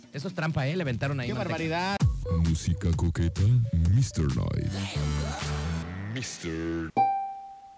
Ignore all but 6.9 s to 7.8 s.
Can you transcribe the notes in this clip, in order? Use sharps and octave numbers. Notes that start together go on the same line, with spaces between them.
G5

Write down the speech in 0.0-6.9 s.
Eso es trampa, ¿eh? Le aventaron ahí. ¡Qué manteca. barbaridad! Música coqueta, Mr. Night. Mr.